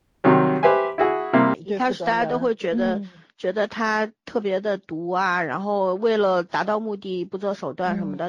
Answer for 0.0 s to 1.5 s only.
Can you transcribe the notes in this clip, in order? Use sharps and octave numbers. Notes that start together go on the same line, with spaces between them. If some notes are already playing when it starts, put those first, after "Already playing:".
C3 D#3 F#3 G3
G4 B4 C5 E5 G#5
E4 F#4 G#4
C3 G3 A#3 E4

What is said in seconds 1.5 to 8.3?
对一开始大家都会觉得、嗯觉得他特别的毒啊，然后为了达到目的不择手段什么的。